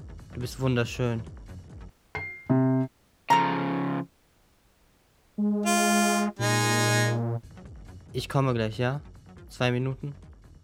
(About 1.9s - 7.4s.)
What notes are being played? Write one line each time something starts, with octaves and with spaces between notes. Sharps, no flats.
C7
C3
C#3 F3 A4 A#5
G#3
F4
A#2 G#3 D#4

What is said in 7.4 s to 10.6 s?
Ich komme gleich, ja? Zwei Minuten?